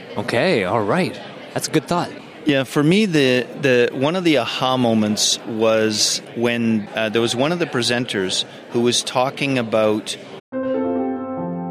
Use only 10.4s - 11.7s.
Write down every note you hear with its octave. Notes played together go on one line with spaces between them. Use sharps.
C4 C5
C5
C4 A4
F4
C4 G4
C4
F3